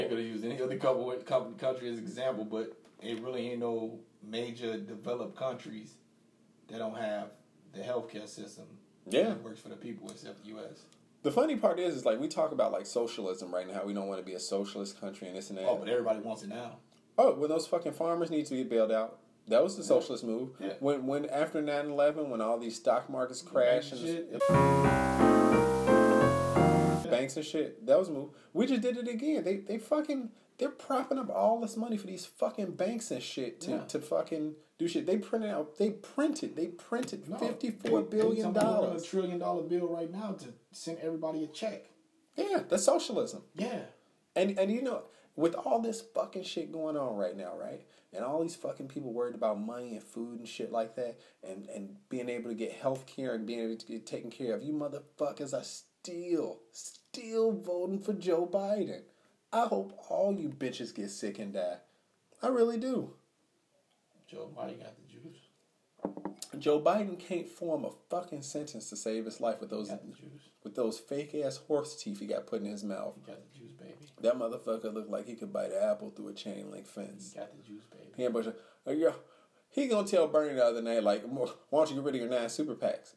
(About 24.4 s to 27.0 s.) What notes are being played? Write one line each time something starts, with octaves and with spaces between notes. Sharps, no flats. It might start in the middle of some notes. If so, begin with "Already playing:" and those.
Already playing: C#5
F2 C#3
C2
A#2 A3 C4 D#4
C2 A#4
A#2 A3 C4 D#4 C5
C5
F1 C#5
F2 D#3 F#3 A#3 F5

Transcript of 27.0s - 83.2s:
yeah. banks and shit, that was a move. We just did it again. They they fucking they're propping up all this money for these fucking banks and shit to, Yeah. to fucking do shit. They printed out they printed they printed No, fifty four billion about a dollars. trillion dollar bill right now to send everybody a check. Yeah, that's socialism. Yeah. And and you know, with all this fucking shit going on right now, right? And all these fucking people worried about money and food and shit like that, and and being able to get health care and being able to get taken care of. You motherfuckers are still, still voting for Joe Biden. I hope all you bitches get sick and die. I really do. Joe Biden got. Joe Biden can't form a fucking sentence to save his life with those with those fake ass horse teeth he got put in his mouth. He got the juice, baby. That motherfucker looked like he could bite an apple through a chain link fence. He got the juice, baby. He ain't bunch of, uh, yeah. He gonna tell Bernie the other night, like, why don't you get rid of your nine super PACs?